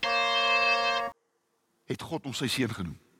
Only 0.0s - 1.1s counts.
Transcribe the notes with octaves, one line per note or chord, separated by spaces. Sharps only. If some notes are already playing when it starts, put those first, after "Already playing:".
A#3 C5 C#5 A#5